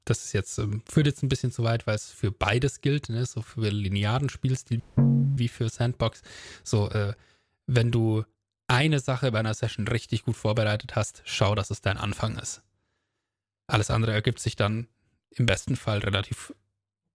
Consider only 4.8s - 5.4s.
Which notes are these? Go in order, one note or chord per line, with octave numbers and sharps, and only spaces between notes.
C#3 A#3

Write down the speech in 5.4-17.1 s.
wie für Sandbox. So, äh, wenn du eine Sache bei einer Session richtig gut vorbereitet hast, schau, dass es dein Anfang ist. Alles andere ergibt sich dann im besten Fall relativ